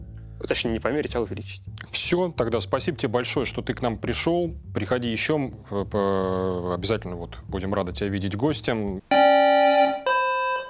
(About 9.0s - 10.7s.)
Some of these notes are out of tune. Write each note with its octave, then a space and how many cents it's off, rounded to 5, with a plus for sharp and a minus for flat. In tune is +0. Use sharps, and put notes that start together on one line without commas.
C#4 +0 D5 +0 G5 +0
C5 +5 B5 +20